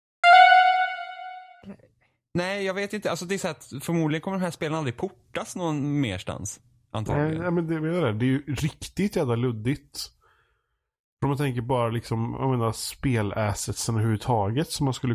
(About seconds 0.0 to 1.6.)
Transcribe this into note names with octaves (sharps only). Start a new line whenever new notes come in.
F5
F#5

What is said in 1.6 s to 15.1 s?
det? Nej, jag vet inte. Alltså det är så att förmodligen kommer de här spelen aldrig portas någon merstans. Antagligen. nej, men det, är det. det är ju riktigt jävla luddigt. Om man tänker bara liksom, jag menar spelassets överhuvudtaget som man skulle